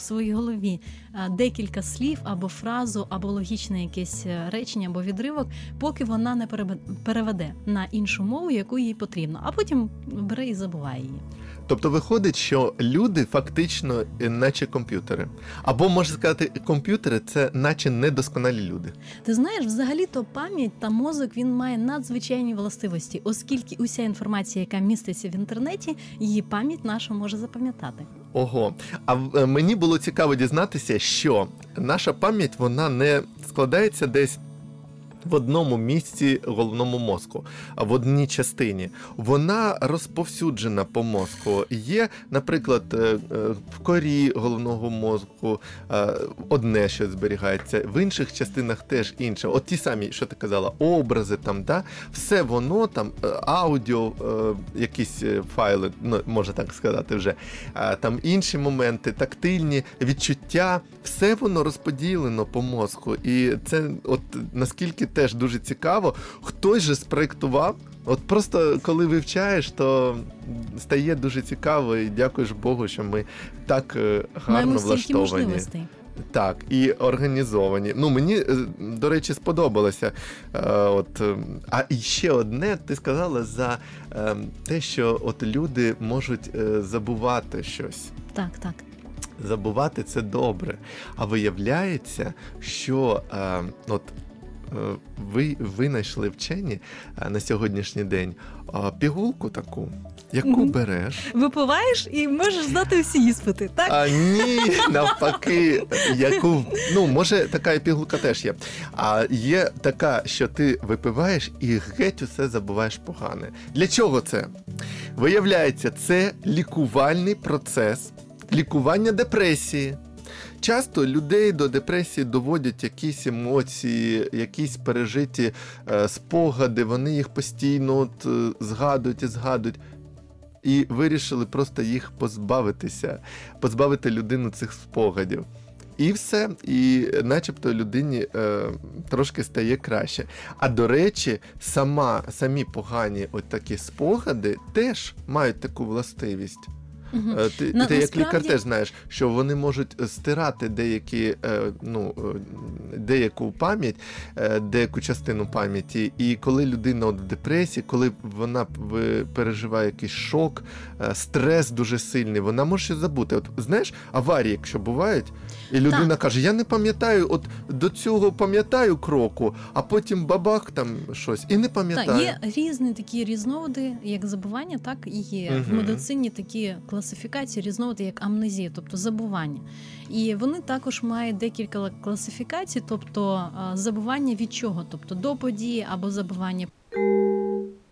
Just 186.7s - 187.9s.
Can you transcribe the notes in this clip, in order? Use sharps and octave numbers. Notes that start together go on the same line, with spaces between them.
G#3 G4 A#4